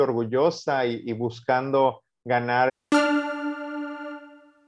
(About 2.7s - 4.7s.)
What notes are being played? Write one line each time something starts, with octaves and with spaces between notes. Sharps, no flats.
D4 F6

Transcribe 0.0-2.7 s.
orgullosa y, buscando ganar